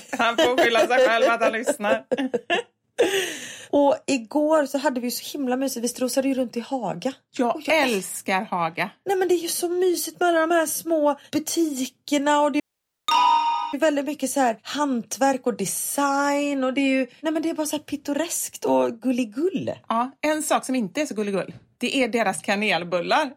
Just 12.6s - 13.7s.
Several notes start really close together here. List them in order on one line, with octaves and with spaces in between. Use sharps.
D#6 A#5 B5 G#5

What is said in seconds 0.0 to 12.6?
Han får skylla sig själv att han lyssnar. Och igår så hade vi ju så himla mysigt. Vi strosade ju runt i Haga. Jag jag älskar Haga. Nej men det är ju så mysigt med alla de här små butikerna och det